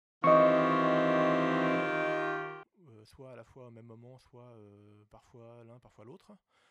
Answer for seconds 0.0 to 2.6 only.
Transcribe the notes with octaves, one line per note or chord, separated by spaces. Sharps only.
D#3 E3 C4 F4 G4 D#5 C#6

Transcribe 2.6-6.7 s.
euh, soit à la fois au même moment, soit parfois l'un, parfois l'autre,